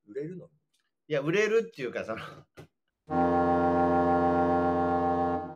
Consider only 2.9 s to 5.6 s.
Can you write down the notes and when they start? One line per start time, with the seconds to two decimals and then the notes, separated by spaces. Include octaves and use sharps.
3.10 F2 D#3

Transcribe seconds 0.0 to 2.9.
売れるの？いや、売れるっていうか、その、や